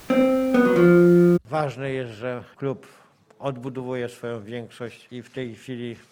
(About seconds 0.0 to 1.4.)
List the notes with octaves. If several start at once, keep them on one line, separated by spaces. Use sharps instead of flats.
C4
B3
F#3
F3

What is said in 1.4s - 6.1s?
Ważne jest, że klub odbudowuje swoją większość i w tej chwili